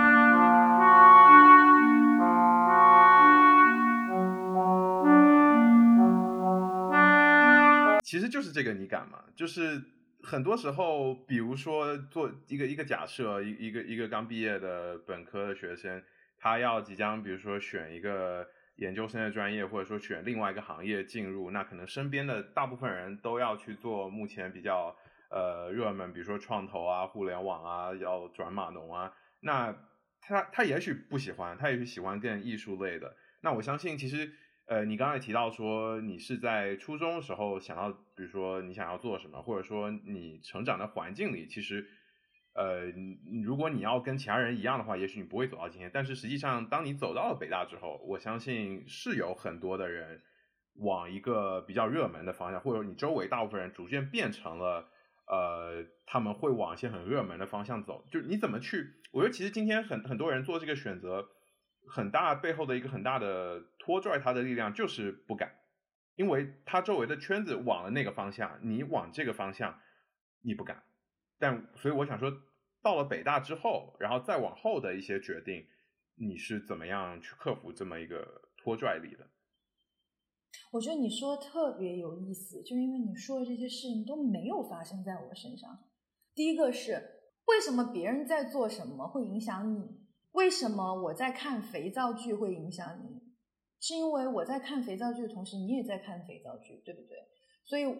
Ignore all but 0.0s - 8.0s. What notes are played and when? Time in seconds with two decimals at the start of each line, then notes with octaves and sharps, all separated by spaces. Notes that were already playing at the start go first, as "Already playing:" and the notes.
Already playing: A#3 D4
0.31 F3
0.78 F#4
1.25 D4
1.72 A#3
2.19 F3
2.66 F#4
3.13 D4
3.61 A#3
4.07 F#3
4.55 F#3
5.02 D4
5.49 A#3
5.96 F#3
6.43 F#3
6.90 D4
7.37 B3
7.84 G#3